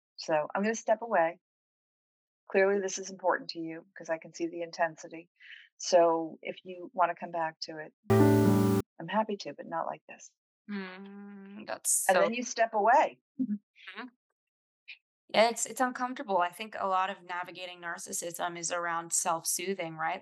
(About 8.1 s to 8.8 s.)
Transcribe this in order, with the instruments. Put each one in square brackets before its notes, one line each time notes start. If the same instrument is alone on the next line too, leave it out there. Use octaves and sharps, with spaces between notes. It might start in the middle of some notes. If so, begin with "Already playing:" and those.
Already playing: [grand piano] A2 G4
D4
G3